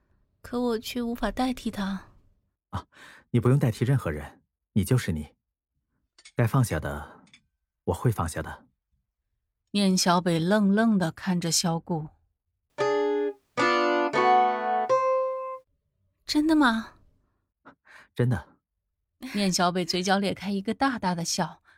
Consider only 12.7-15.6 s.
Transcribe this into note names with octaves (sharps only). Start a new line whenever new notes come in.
D4 G#4
B3 D4 F4
A3 B3 F#4
C5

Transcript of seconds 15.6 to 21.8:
真的吗？真的。念小北嘴角咧开一个大大的笑，